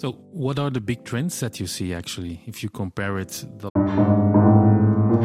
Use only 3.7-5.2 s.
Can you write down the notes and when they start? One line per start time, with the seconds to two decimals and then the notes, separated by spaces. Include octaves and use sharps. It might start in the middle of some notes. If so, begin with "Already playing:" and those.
3.75 G2
3.98 G#2
4.34 G#2
4.42 A2
5.09 A#2